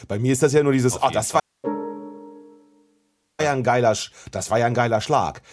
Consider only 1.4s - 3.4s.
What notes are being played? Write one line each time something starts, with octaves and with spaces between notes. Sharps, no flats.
G#3 D4 A4 A#4 C#5